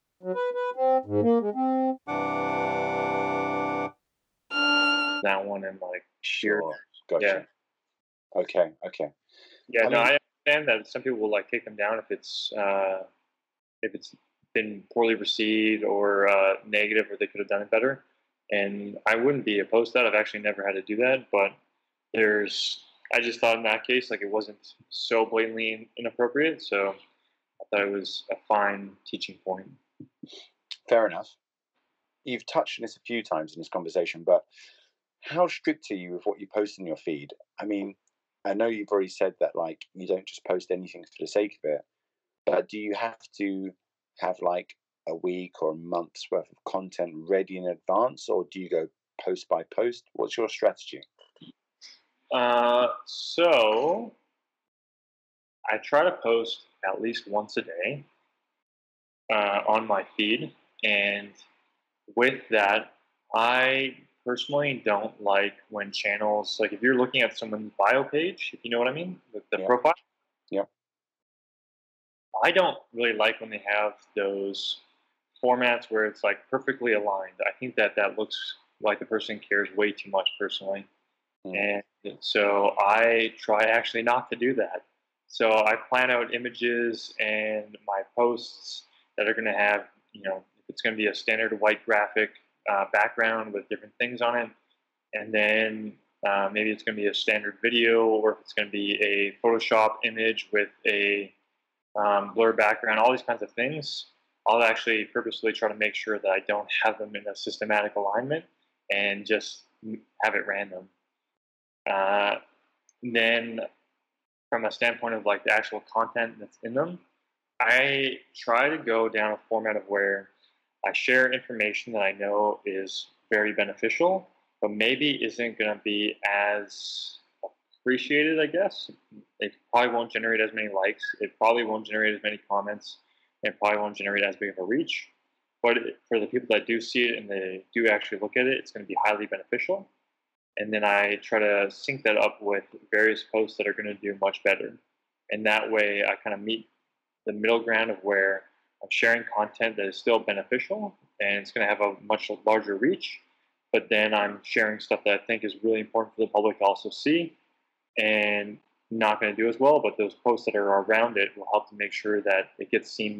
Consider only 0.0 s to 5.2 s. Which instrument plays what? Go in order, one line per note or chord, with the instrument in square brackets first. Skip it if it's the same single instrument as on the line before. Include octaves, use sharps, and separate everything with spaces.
[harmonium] F#3
B4
B4
C4
G#2
A#3
G#3
C4
[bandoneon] G2 C3 E3 D4 F#5 D6
[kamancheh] D4 F6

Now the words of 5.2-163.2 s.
that one and like sure, gotcha. Yeah. Okay, okay. Yeah, I no, mean, I understand that some people will like take them down if it's uh, if it's been poorly received or uh, negative, or they could have done it better. And I wouldn't be opposed to that. I've actually never had to do that, but there's. I just thought in that case, like it wasn't so blatantly inappropriate, so I thought it was a fine teaching point. Fair enough. You've touched on this a few times in this conversation, but how strict are you with what you post in your feed? I mean, I know you've already said that like you don't just post anything for the sake of it, but do you have to have like a week or a month's worth of content ready in advance, or do you go post by post? What's your strategy? Uh, so I try to post at least once a day uh, on my feed, and with that, I personally don't like when channels like if you're looking at someone's bio page, if you know what I mean, the, the Yeah. profile. Yeah. I don't really like when they have those formats where it's like perfectly aligned. I think that that looks like the person cares way too much personally. Mm. And so I try actually not to do that. So I plan out images and my posts that are going to have, you know, it's going to be a standard white graphic uh, background with different things on it, and then uh, maybe it's going to be a standard video, or if it's going to be a Photoshop image with a um, blur background, all these kinds of things. I'll actually purposely try to make sure that I don't have them in a systematic alignment and just have it random. Uh, then, from a standpoint of like the actual content that's in them, I try to go down a format of where I share information that I know is very beneficial, but maybe isn't going to be as appreciated, I guess. It probably won't generate as many likes. It probably won't generate as many comments. It probably won't generate as big of a reach. But for the people that do see it and they do actually look at it, it's going to be highly beneficial. And then I try to sync that up with various posts that are going to do much better. And that way I kind of meet the middle ground of where I'm sharing content that is still beneficial and it's going to have a much larger reach. But then I'm sharing stuff that I think is really important for the public to also see and not going to do as well. But those posts that are around it will help to make sure that it gets seen